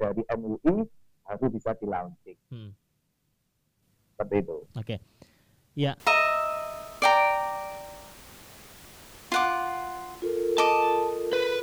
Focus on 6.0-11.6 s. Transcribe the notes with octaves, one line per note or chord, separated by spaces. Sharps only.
D#5 E5 A#5
D5 G5 A#5
F4 F#5 D6
F4 A4 A#4
D#5 A5 D6
B4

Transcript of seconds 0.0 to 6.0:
dari MUI harus bisa dilaunching hmm. seperti itu oke okay. ya